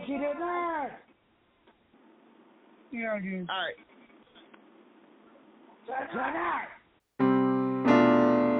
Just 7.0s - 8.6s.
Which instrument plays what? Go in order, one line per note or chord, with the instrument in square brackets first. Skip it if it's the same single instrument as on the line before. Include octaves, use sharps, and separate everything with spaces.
[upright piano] C3 G3 C4
E2 B2 A3 D4 F4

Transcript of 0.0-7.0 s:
No, she did not. yeah, yeah. All right, Shut up.